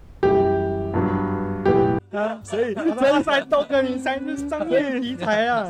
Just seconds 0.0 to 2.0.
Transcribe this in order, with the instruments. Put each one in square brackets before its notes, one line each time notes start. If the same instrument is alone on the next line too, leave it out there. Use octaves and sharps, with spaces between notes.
[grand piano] F#2 E3 G3 [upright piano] G4
[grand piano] G2 F#3 B3 D4
[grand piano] B1 A2 E3 B3 [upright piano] G4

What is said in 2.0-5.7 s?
啊，所以真在豆哥你才是商业奇才啊！